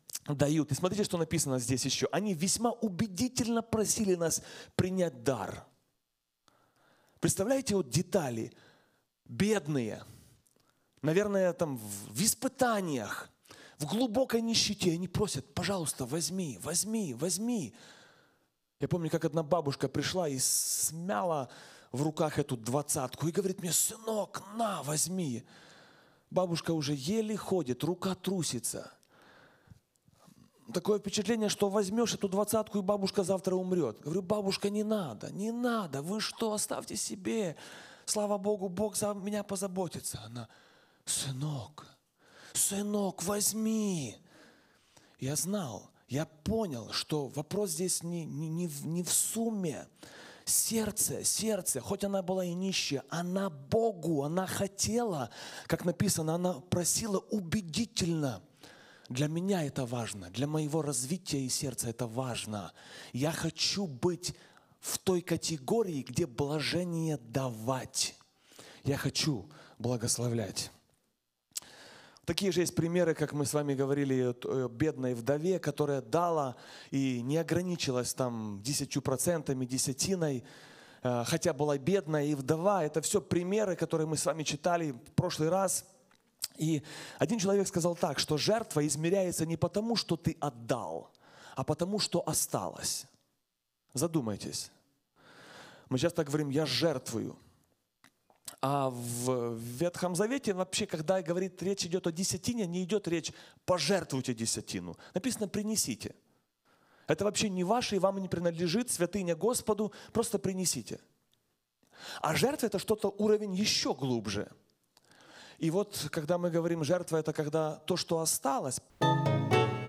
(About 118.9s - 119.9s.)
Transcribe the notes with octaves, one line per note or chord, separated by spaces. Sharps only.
C#3 E3 D#5 A5
A2 C#3 D#4
G#2 B2 F#4 A4 C#5